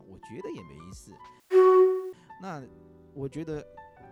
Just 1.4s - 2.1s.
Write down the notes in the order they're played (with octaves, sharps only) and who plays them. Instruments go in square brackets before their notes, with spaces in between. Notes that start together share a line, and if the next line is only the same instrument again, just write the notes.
[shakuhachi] F#4